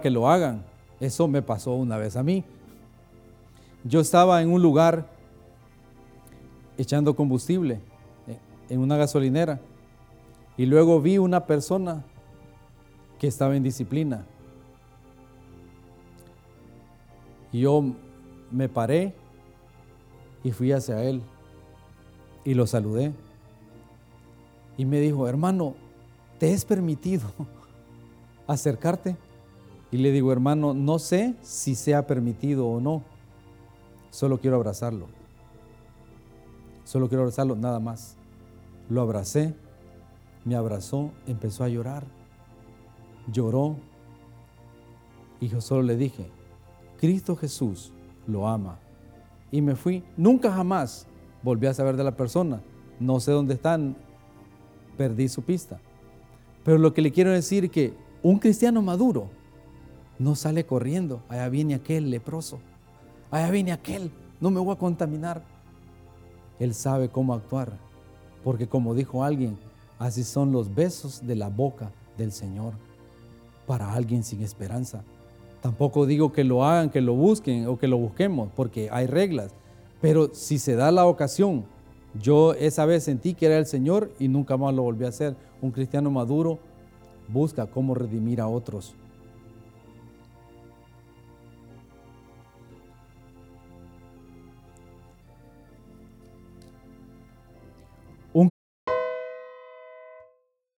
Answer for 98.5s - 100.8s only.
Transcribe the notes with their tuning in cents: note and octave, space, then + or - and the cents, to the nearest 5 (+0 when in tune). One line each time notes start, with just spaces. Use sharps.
B4 +35 D#5 +35 C6 +0